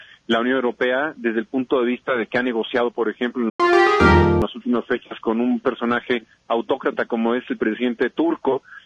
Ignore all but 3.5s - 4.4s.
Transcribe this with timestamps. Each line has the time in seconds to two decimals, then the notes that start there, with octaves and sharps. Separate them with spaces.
3.60 F4
3.73 G4
3.86 G#4
4.00 F2 D#3 G3 A#3 F4 G4 A#4